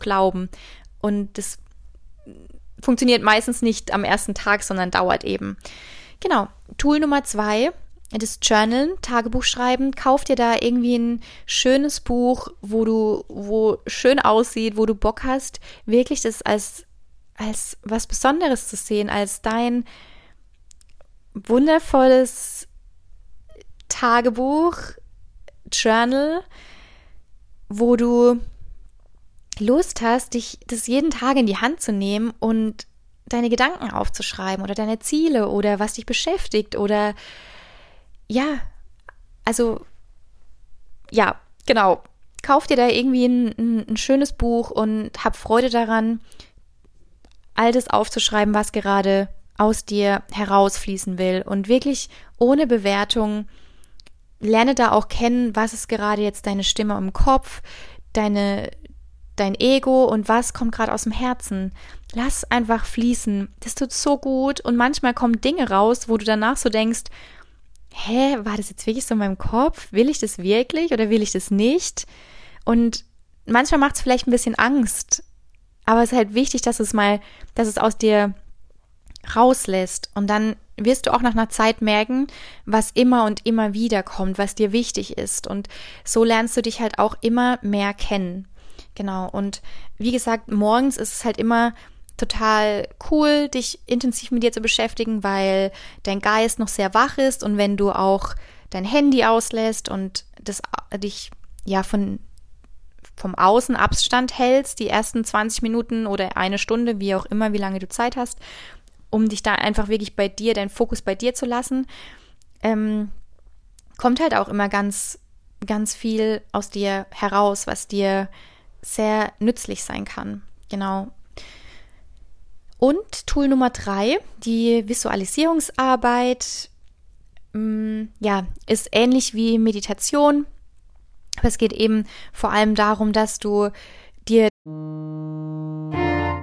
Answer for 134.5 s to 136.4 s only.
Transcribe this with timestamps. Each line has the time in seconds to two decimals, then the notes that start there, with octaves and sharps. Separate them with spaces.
134.66 D#3
135.94 F2 D3 D4 F4 A#5